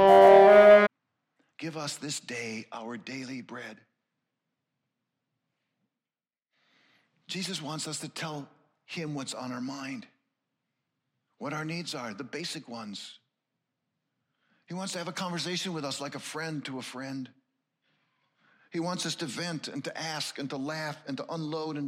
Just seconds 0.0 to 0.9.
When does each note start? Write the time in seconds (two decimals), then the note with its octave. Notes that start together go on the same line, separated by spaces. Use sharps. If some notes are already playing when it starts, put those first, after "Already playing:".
Already playing: G3
0.08 F5
0.22 F5
0.27 D#5
0.47 G#3 D#5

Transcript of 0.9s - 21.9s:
Give us this day our daily bread. Jesus wants us to tell him what's on our mind, what our needs are, the basic ones. He wants to have a conversation with us like a friend to a friend. He wants us to vent and to ask and to laugh and to unload and